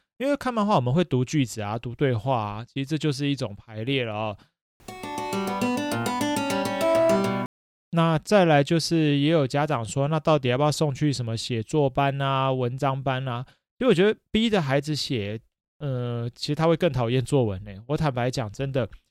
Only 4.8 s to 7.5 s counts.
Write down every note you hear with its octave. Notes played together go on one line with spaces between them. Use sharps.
F#4
D4
F#4
G3
B3
B3
D4
A#2
B3
D4
C#4
G3
C#4
E4
B2
G3
B2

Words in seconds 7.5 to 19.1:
那再来就是也有家长说，那到底要不要送去什么写作班啊、文章班啊？因为我觉得逼着孩子写。呃，其实他会更讨厌作文呢。我坦白讲，真的，